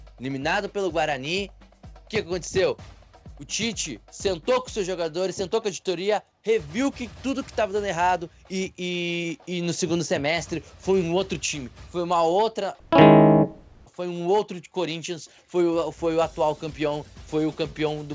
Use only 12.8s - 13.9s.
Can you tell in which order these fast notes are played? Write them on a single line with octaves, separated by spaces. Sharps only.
E4 C#4 D#3 G#3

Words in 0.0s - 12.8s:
Eliminado pelo Guarani. O que aconteceu? O Tite sentou com seus jogadores, sentou com a editoria, reviu que tudo que estava dando errado e, e, e, no segundo semestre foi um outro time, foi uma outra,